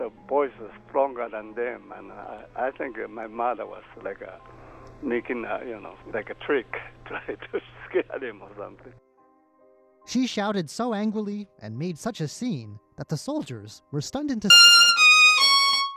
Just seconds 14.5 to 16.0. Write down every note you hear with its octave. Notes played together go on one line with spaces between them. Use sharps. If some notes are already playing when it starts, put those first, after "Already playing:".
Already playing: F6
D#6
C#6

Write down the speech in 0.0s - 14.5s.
voice was stronger than them, and I, I think my mother was like a, making a, you know like a trick, try to scare them or something. She shouted so angrily and made such a scene that the soldiers were stunned into